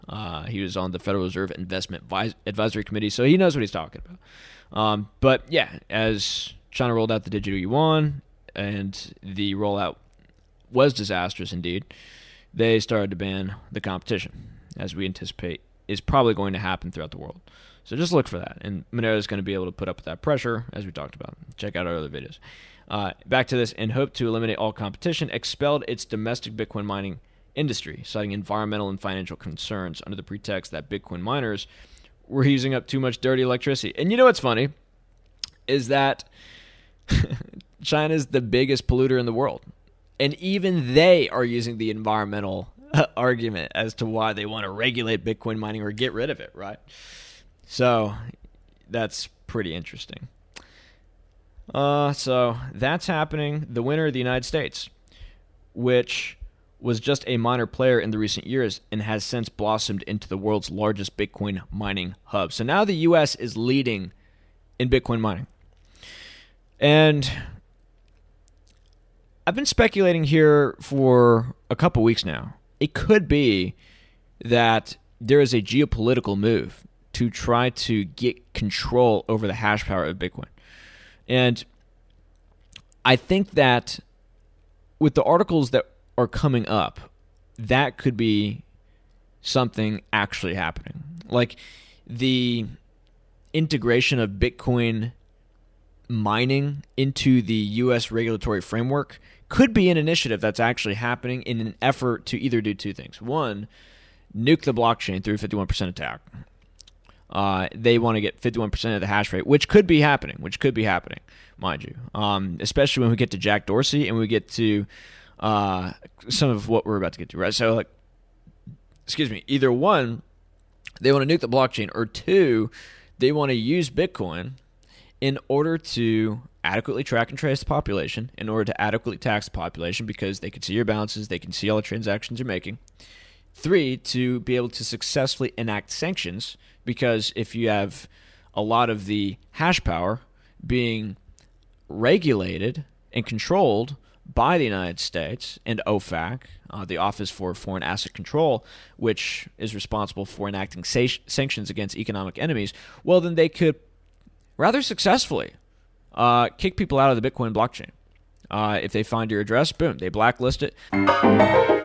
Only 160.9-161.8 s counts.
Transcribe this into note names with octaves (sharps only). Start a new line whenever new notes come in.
G2 C7
C#5 F5 A#5 D6 D#6 F#6
G#2 G3 A3 C4 G5
C2 D#5 E5 A5 C#7
A4 A#4 C5
D#4 F4 G#4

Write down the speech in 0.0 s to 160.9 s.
Uh, he was on the Federal Reserve Investment Advisory Committee, so he knows what he's talking about. Um, but yeah, as China rolled out the digital yuan and the rollout was disastrous indeed, they started to ban the competition, as we anticipate is probably going to happen throughout the world. So just look for that. And Monero is going to be able to put up with that pressure, as we talked about. Check out our other videos. Uh, back to this, in hope to eliminate all competition, expelled its domestic Bitcoin mining industry, citing environmental and financial concerns under the pretext that Bitcoin miners were using up too much dirty electricity. And you know what's funny? Is that China is the biggest polluter in the world. And even they are using the environmental argument as to why they want to regulate Bitcoin mining or get rid of it, right? So that's pretty interesting. Uh, so that's happening. The winner, of the United States, which was just a minor player in the recent years and has since blossomed into the world's largest Bitcoin mining hub. So now the U.S. is leading in Bitcoin mining. And I've been speculating here for a couple weeks now. It could be that there is a geopolitical move to try to get control over the hash power of Bitcoin. And I think that with the articles that are coming up, that could be something actually happening. Like the integration of Bitcoin mining into the US regulatory framework could be an initiative that's actually happening in an effort to either do two things. One, nuke the blockchain through 51% attack uh, they want to get 51% of the hash rate, which could be happening, which could be happening, mind you. Um, especially when we get to Jack Dorsey and we get to uh, some of what we're about to get to, right? So, like, excuse me, either one, they want to nuke the blockchain, or two, they want to use Bitcoin in order to adequately track and trace the population, in order to adequately tax the population because they can see your balances, they can see all the transactions you're making. Three, to be able to successfully enact sanctions because if you have a lot of the hash power being regulated and controlled by the United States and OFAC, uh, the Office for Foreign Asset Control, which is responsible for enacting sa- sanctions against economic enemies, well, then they could rather successfully uh, kick people out of the Bitcoin blockchain. Uh, if they find your address, boom, they blacklist it.